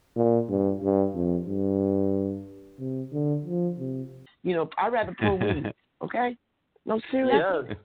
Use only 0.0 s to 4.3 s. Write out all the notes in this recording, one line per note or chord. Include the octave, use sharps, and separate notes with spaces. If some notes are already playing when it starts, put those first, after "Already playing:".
A#2
G2
G2
F2
G2
C3
D3
F3
C3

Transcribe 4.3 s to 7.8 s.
You know, I'd rather pull weed. Okay? No, seriously. Yes.